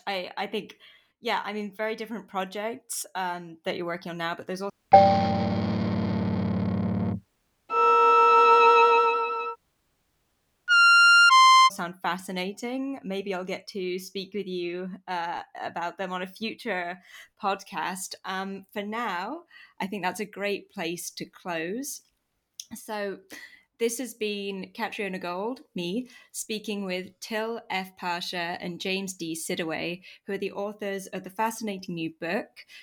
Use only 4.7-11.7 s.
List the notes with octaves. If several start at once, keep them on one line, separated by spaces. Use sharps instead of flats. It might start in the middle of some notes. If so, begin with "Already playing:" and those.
F#2 A2 D5 G5
A#4 E6
F6
C6